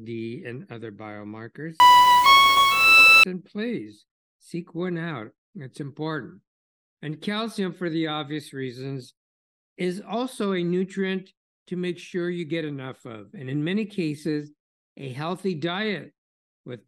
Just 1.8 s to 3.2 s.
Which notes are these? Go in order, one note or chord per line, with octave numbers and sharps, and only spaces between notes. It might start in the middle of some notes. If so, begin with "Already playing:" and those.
Already playing: B5
C#6
E6